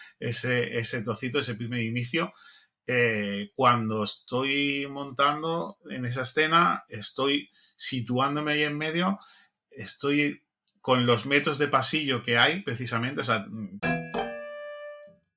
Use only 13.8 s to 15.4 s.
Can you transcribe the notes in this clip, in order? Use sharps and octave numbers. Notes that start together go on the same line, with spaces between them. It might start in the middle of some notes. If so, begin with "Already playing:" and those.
E3 B3 F4 G#6 D7 E7
A#3 G#4 D5 G5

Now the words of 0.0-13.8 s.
ese, ese trocito, ese primer inicio, eh, cuando estoy montando en esa escena, estoy situándome ahí en medio, estoy con los metros de pasillo que hay, precisamente, o sea,